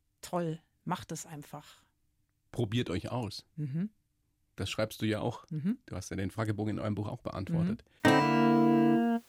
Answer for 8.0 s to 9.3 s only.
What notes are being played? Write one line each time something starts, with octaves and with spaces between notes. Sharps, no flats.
D3 C4 D#4 E4
A#3